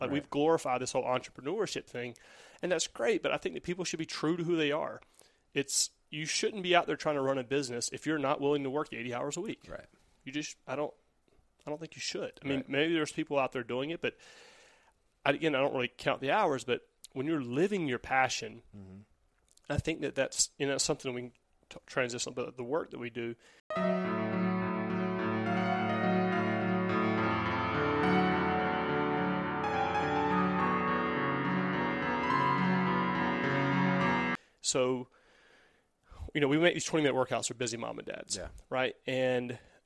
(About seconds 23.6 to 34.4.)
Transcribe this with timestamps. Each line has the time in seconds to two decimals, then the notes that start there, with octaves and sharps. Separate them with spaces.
23.70 D#5
23.76 F#3 E5
24.04 A2
24.33 F#3
24.62 A2
24.90 F#3
25.19 A2
25.46 F#3 F5
25.57 F#5
25.66 F5
25.76 A2
25.89 D#5
26.03 F#3
26.32 A2 F5
26.61 F#3
26.89 A2
27.18 F2
27.46 F2
27.74 D3
28.03 F#3 F#5
28.31 F2
28.60 F2
28.89 D3
29.17 F#3
29.45 F2
29.64 G#5
29.73 F2 G5
29.95 G#5
30.02 D3
30.16 A5
30.30 F#3 D#6
30.38 D6
30.59 E2 C#6
30.88 E2
31.16 C#3
31.45 F#3
31.73 E2
32.02 E2
32.23 B5
32.30 C#3 C6
32.58 F#3
32.87 E2
33.15 E2
33.44 C#3
33.73 F#3
34.00 E2 D6